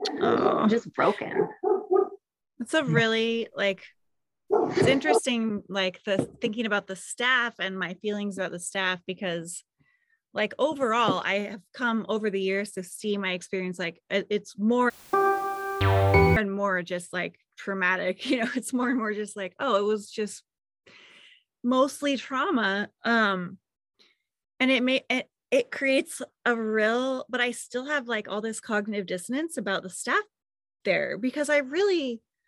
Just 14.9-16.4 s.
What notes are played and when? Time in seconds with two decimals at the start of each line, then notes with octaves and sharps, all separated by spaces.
15.13 G4
15.81 G2
16.14 E2 G4 B4 C#7